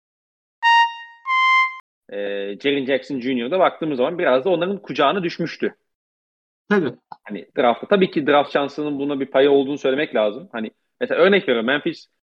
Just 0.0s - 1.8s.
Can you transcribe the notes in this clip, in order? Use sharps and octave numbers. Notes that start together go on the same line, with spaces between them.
A#5
C6